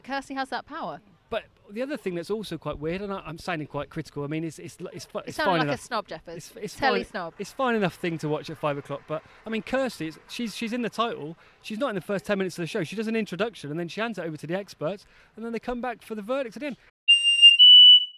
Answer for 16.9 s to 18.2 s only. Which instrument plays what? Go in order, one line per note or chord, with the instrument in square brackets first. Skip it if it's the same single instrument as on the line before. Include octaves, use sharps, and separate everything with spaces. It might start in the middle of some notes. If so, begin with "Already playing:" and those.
[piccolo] F7
F#7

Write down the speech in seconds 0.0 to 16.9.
Kirstie has that power. But the other thing that's also quite weird, and I, am sounding quite critical. I mean, it's it's it's, it's, it's fine like enough. a snob, Jeffers. It's, it's Telly fine, snob. It's fine enough thing to watch at five o'clock. But I mean, Kirstie, she's she's in the title. She's not in the first ten minutes of the show. She does an introduction, and then she hands it over to the experts, and then they come back for the verdict at the end.